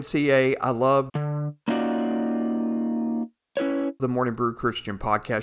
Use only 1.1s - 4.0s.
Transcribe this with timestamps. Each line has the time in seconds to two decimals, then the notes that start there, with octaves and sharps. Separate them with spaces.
1.15 D3
1.68 A#3 C#4 D#4 F4 F#4 D5
3.57 C#4 E4 B4 C#5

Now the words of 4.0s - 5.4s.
the Morning Brew Christian podcast